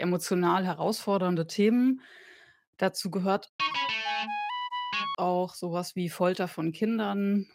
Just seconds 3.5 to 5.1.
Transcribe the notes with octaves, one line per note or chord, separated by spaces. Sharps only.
D#4 C#6
C#6
C#4 B5
A3
G#5
G#5
B5
B5
G#3 C#6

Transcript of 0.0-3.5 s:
emotional herausfordernde Themen. Dazu gehört